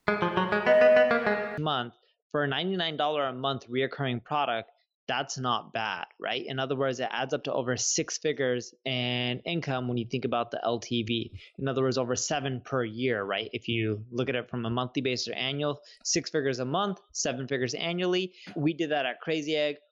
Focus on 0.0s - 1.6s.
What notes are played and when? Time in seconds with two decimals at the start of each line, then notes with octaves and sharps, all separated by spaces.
0.08 G#3
0.22 F3
0.37 F#3
0.52 G#3
0.67 B3 D#5
0.81 B3
0.97 B3
1.11 A#3
1.27 G#3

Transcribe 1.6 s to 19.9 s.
month for a $99 a month reoccurring product. That's not bad, right? In other words, it adds up to over six figures in income when you think about the LTV. In other words, over seven per year, right? If you look at it from a monthly basis or annual, six figures a month, seven figures annually. We did that at Crazy Egg